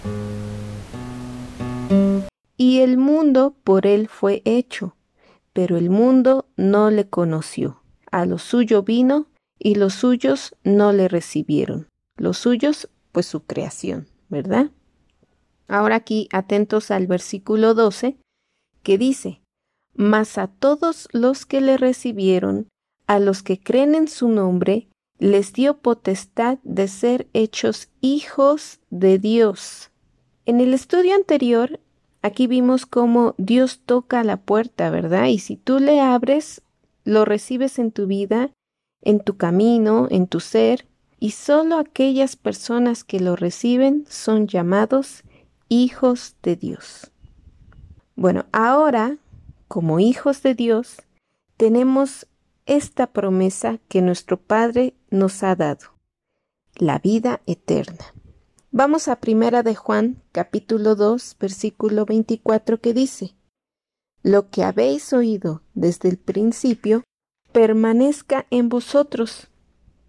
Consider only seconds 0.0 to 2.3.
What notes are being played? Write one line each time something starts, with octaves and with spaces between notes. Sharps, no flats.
G#2
B2
B2
G3